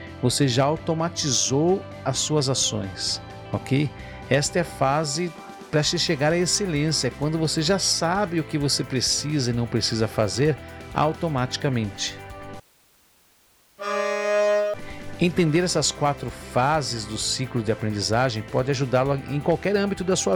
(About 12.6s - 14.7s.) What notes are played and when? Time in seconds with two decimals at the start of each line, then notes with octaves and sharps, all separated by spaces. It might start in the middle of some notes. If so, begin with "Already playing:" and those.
13.81 G#3 D5
14.21 D#5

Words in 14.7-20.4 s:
Entender essas quatro fases do ciclo de aprendizagem pode ajudá-lo em qualquer âmbito da sua